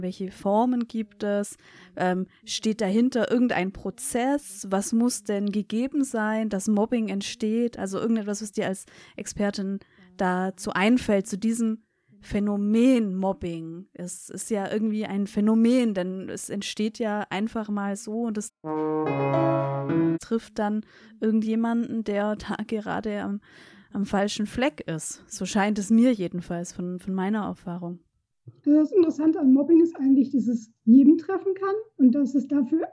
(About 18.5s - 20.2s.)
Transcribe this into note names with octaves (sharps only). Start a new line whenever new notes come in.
D#3
C#3 G#4
G#4
E4
E3